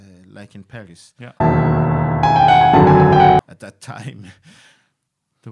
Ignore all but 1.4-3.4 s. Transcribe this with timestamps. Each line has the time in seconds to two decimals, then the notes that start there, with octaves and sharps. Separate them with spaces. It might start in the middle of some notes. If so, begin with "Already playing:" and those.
Already playing: E1 D#2 D#3 F#3 E5 A5
2.23 G#5
2.36 G5
2.48 F#5
2.61 G#5
2.73 G#1 F#2 D3 F#3 A5
2.87 G#5
3.00 G#5
3.12 G5
3.20 F#5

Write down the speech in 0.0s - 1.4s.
like in Paris yeah,